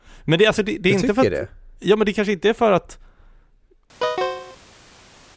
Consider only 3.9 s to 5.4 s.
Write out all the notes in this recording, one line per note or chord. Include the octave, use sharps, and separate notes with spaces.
B4 D#5
F#4 C5